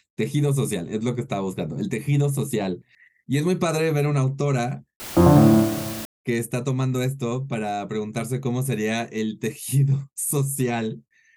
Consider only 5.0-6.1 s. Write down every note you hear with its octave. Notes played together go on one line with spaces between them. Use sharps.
F2
D3
A2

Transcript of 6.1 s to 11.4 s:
que está tomando esto para preguntarse cómo sería el tejido social